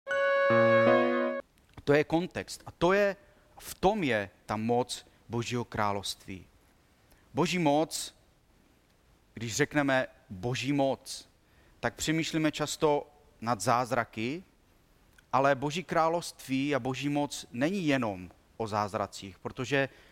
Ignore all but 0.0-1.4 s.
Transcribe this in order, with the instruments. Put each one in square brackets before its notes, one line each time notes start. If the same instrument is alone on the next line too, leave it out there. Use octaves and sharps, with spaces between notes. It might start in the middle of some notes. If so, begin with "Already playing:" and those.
[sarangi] C#5 [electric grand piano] F#6
[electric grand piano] A#2
B3 F4 D#5